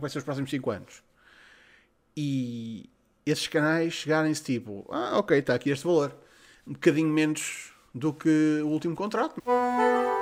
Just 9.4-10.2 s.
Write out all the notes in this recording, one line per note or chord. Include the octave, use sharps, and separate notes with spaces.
B3 B4
A4
G4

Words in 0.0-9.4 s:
é que vai ser os próximos 5 anos? E esses canais chegarem-se tipo: ah, ok, está aqui este valor. Um bocadinho menos do que o último contrato,